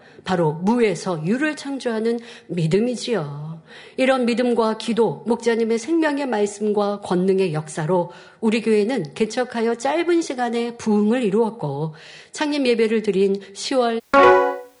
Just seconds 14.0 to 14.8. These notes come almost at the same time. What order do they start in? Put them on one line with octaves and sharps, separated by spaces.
C#4 F#4 B4